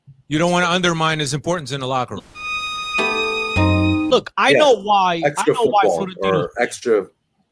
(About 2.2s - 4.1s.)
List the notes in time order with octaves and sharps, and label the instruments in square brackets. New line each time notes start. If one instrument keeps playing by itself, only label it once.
[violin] D#6
[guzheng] A3 B3 G4
[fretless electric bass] F#2 [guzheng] C4 D#4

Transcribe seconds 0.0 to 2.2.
you don't want to undermine his importance in the locker room.